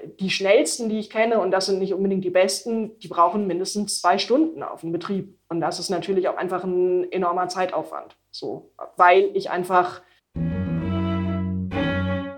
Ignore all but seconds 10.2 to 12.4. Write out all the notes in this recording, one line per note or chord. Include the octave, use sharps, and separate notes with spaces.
E2 C#4
F#2
E2
F#2 E4
F#2 C#4
E2
F#2